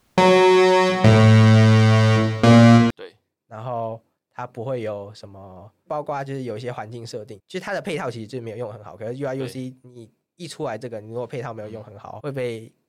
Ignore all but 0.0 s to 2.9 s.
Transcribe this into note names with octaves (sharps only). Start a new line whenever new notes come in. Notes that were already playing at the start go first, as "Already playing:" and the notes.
F#3
A2
A#2